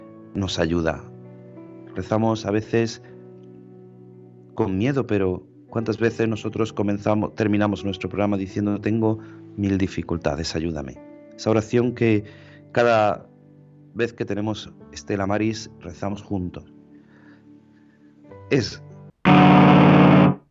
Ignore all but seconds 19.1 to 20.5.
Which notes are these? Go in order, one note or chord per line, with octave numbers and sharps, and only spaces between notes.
F#2 D3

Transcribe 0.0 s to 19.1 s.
nos ayuda. Rezamos a veces con miedo, pero ¿cuántas veces nosotros comenzamos, terminamos nuestro programa diciendo tengo mil dificultades, ayúdame? Esa oración que cada vez que tenemos Estela Maris rezamos juntos. Es